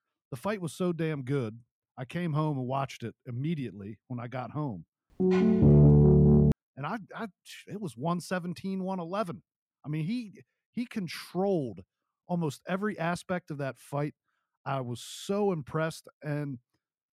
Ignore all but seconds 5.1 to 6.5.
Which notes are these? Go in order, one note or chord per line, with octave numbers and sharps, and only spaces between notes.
F#3
A3
D2
D3
F#3
A3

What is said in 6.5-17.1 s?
And I, I it was 117, 111. I mean, he he controlled almost every aspect of that fight. I was so impressed and